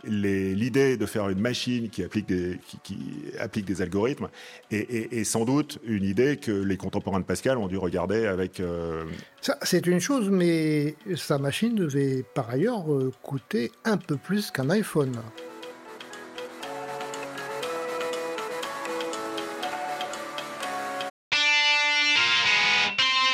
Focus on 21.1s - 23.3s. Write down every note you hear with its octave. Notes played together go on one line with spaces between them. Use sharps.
D4
A#3 F4
G#3 B3
C4 C6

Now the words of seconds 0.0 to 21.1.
L'idée de faire une machine qui applique des, algorithmes est, est, sans doute une idée que les contemporains de Pascal ont dû regarder avec... Euh... Ça, c'est une chose, mais sa machine devait par ailleurs euh, coûter un peu plus qu'un iPhone.